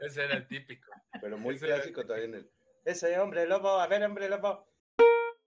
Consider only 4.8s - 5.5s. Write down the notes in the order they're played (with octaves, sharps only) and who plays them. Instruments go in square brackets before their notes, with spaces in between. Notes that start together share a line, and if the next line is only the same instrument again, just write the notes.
[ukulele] A#4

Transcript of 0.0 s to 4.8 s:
ese era el típico. pero muy Ese- clásico también el ese hombre lobo, a ver hombre lobo.